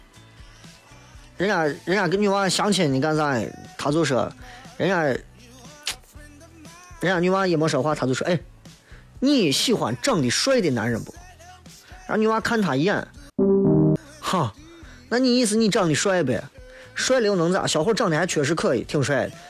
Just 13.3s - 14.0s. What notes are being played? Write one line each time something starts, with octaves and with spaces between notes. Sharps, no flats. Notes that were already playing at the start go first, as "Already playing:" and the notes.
G3
D#3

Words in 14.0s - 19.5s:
哈。那你意思你长得帅呗？帅了又能咋？小伙长得还确实可以，挺帅的。